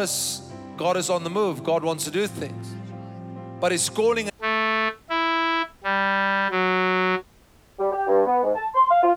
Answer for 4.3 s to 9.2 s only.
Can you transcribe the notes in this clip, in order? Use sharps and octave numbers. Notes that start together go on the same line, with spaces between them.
A3
E4
G3
F#3
G3
G4
G2
B3
G#2
A5
C6
F5
F4